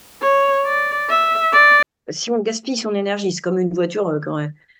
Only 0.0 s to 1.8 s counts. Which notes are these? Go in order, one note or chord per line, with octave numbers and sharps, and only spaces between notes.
C#5
D5
E5
D5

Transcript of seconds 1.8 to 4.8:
si on gaspille son énergie. C'est comme une voiture, euh, quand même,